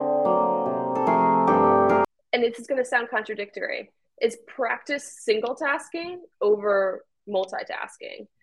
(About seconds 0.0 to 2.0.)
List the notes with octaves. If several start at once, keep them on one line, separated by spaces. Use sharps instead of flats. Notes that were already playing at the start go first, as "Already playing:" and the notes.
Already playing: D3 C4 G#4
F#3 A#3
C3
A4
F3 A3 G#4 A#4
G2 G4 A4
A#3 G#4 A#4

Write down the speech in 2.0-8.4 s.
and this is going to sound contradictory, is practice single tasking over multitasking